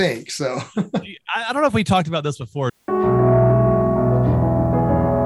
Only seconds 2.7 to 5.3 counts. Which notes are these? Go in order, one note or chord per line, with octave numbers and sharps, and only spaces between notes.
G#3 F#4
B1
B2 E4
B1
G#3 F#4
B1
B2
B1
B3
E2
E3
E2
B3 G#4
E2 C#5
E3 G#4